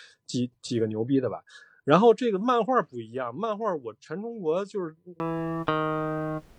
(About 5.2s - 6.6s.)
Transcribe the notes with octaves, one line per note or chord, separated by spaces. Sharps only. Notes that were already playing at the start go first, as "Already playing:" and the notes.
Already playing: E3
D#3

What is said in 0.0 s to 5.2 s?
几几个牛逼的吧。然后这个漫画不一样，漫画我全中国就是